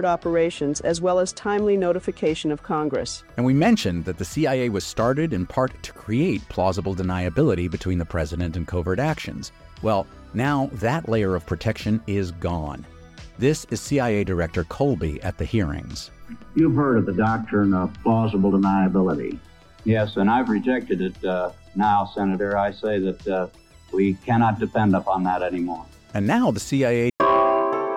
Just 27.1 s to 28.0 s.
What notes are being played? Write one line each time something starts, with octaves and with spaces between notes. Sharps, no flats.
C4 E4 G4 C#5
A4